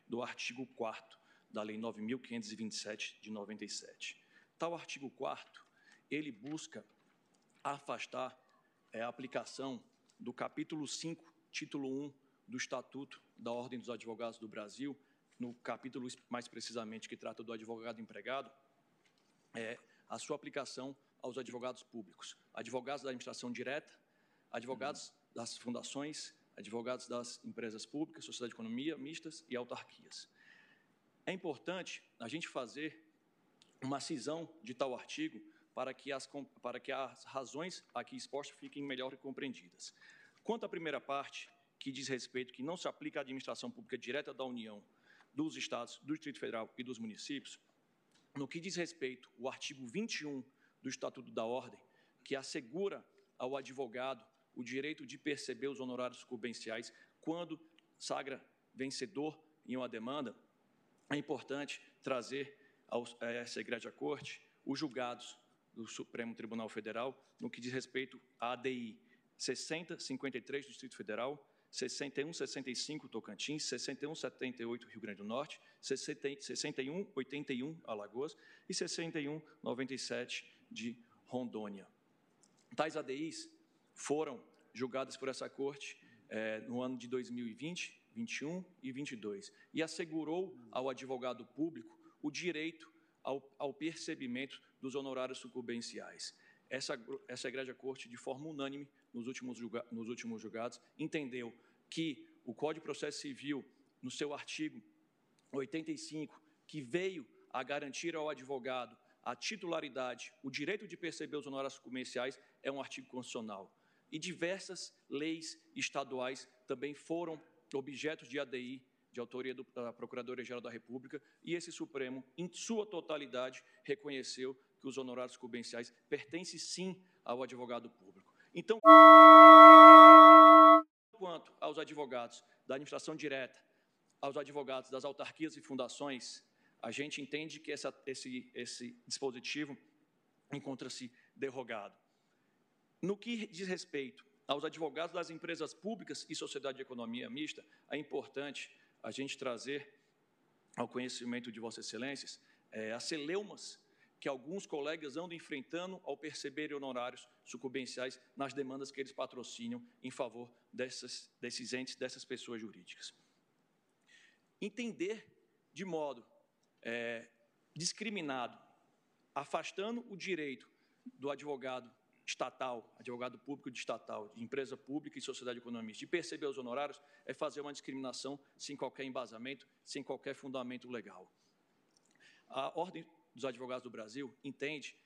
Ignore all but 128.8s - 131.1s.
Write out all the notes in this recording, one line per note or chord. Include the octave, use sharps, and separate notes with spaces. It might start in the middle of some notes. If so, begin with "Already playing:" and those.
D#4 E5 C#6 E6